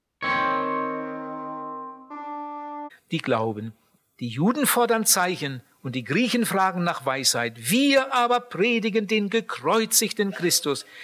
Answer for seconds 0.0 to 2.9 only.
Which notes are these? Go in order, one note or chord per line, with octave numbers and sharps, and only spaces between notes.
D#3 C4 C#5
D4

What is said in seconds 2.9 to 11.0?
die glauben. Die Juden fordern Zeichen und die Griechen fragen nach Weisheit. Wir aber predigen den gekreuzigten Christus,